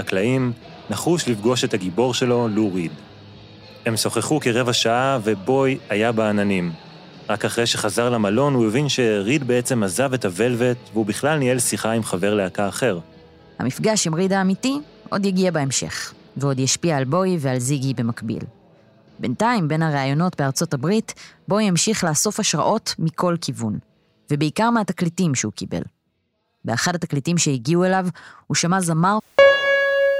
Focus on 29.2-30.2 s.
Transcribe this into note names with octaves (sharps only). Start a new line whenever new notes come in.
C#5